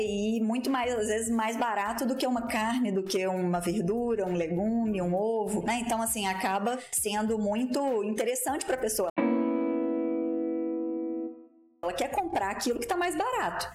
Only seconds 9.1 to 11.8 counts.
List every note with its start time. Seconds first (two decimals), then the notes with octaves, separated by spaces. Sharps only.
9.18 A#3 B3 C#4 E4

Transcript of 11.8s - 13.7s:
Ela quer comprar aquilo que está mais barato.